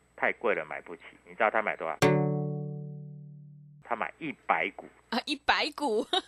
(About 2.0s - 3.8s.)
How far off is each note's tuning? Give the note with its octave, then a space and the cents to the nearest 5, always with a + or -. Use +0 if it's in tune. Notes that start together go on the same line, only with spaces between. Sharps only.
D3 +0 F#3 +0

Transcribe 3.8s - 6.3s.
他买一百股，啊，一百股